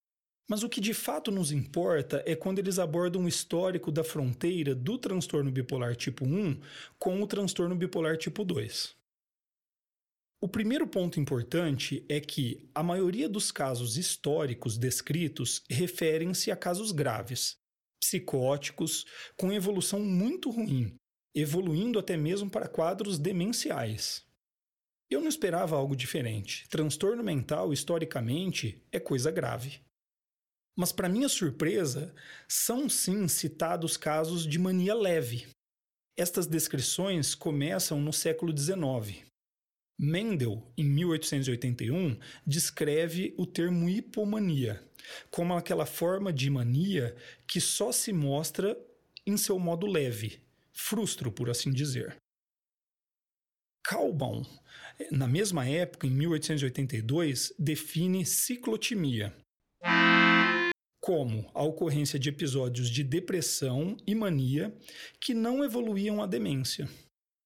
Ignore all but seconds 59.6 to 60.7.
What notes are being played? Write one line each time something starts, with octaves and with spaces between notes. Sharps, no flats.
F3 A3 C4 E4
F4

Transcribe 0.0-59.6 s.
Mas o que de fato nos importa é quando eles abordam o histórico da fronteira do transtorno bipolar tipo 1 com o transtorno bipolar tipo 2. O primeiro ponto importante é que a maioria dos casos históricos descritos referem-se a casos graves, psicóticos, com evolução muito ruim, evoluindo até mesmo para quadros demenciais. Eu não esperava algo diferente. Transtorno mental, historicamente, é coisa grave. Mas, para minha surpresa, são sim citados casos de mania leve. Estas descrições começam no século XIX, Mendel, em 1881, descreve o termo hipomania como aquela forma de mania que só se mostra em seu modo leve, frustro, por assim dizer. Kalbaum, na mesma época, em 1882, define ciclotimia